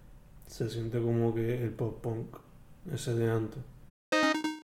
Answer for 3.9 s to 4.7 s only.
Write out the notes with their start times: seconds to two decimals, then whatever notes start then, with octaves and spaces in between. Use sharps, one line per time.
4.12 D#4 C5
4.23 C#4
4.34 D#4
4.45 D#4